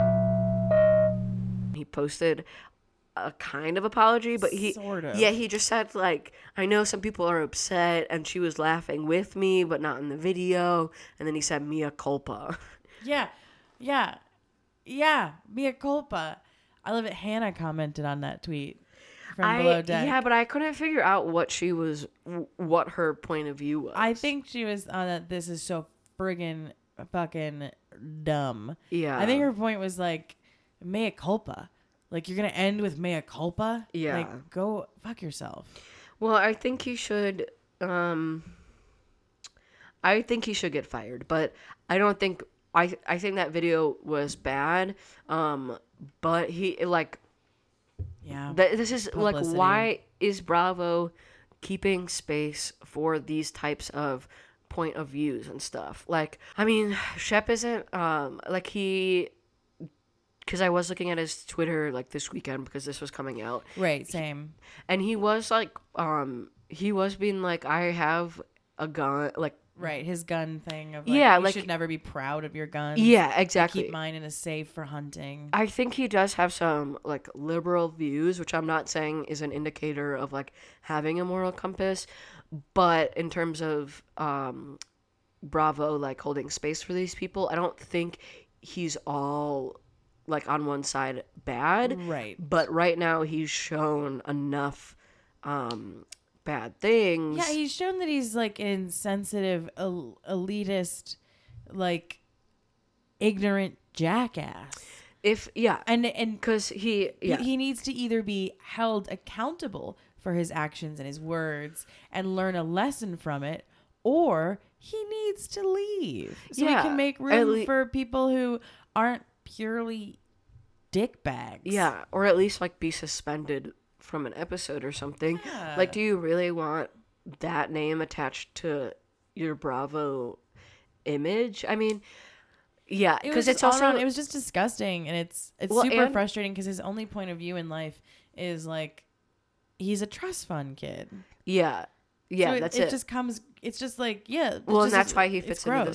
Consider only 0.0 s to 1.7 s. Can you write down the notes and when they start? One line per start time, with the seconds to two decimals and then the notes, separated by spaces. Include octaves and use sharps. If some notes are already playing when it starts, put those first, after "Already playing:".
Already playing: A#2 F#3 E5
0.71 D#5